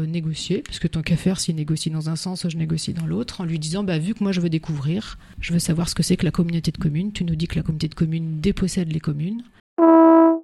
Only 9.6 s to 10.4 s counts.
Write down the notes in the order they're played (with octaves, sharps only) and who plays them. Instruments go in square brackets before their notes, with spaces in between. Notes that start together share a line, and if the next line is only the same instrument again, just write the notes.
[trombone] E4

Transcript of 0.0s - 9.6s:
négocier, parce que tant qu'à faire, s'il négocie dans un sens, je négocie dans l'autre, en lui disant, bah vu que moi je veux découvrir, je veux savoir ce que c'est que la communauté de communes. Tu nous dis que la communauté de communes dépossède les communes,